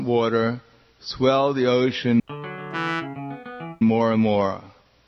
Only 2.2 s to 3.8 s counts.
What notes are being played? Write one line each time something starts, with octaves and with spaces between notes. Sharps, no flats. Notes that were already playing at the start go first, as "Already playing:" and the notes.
D3
F#3
D3
E3 B3
E4
C#3
C#3
B3
B3
E3